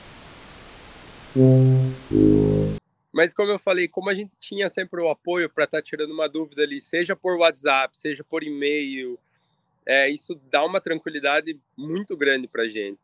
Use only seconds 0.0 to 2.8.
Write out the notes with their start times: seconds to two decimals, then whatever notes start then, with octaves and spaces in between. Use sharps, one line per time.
1.36 C3
2.12 G#1